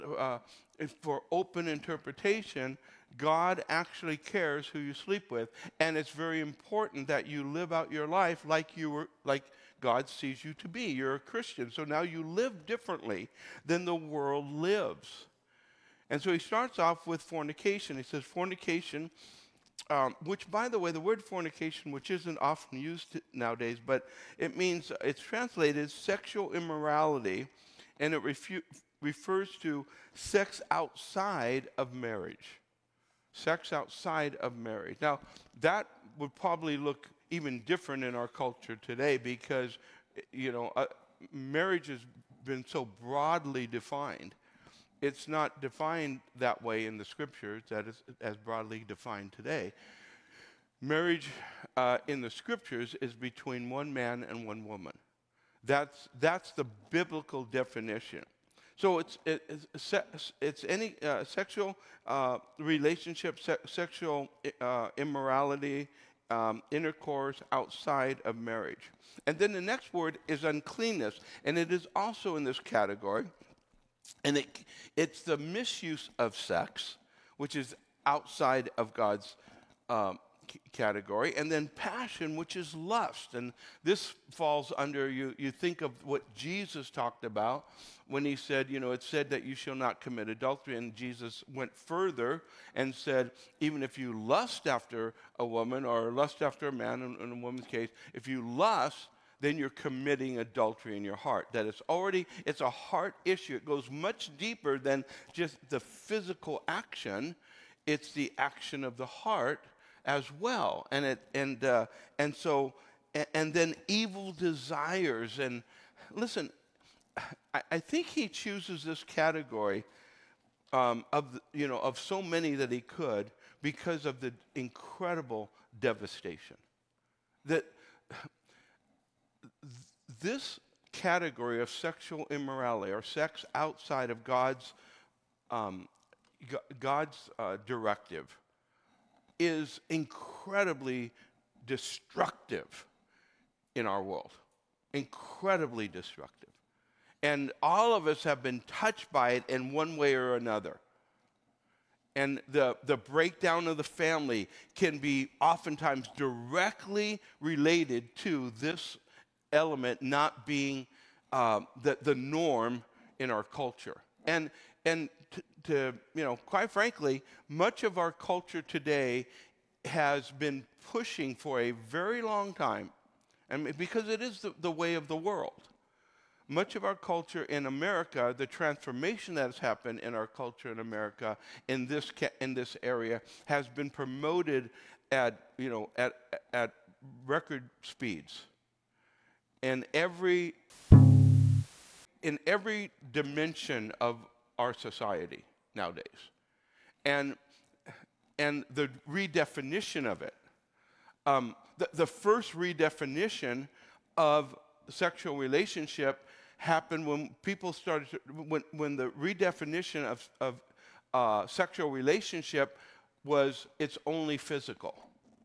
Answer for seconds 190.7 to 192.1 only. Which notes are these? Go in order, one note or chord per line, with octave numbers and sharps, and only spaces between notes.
G#2 C#3 C4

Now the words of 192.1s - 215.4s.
in every dimension of our society nowadays and, and the redefinition of it. Um, the, the first redefinition of sexual relationship happened when people started, to, when, when the redefinition of, of uh, sexual relationship was it's only physical.